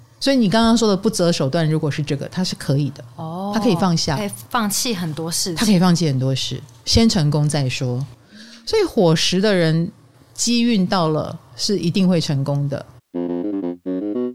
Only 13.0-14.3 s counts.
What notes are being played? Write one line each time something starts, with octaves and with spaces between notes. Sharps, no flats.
F2
F2
G#2
G2
F2
F#2
G#2
B2